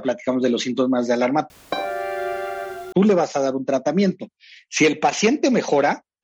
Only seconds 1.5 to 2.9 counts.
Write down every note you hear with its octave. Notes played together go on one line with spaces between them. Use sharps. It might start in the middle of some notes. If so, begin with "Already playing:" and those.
F#4 G4 D5 F5 G5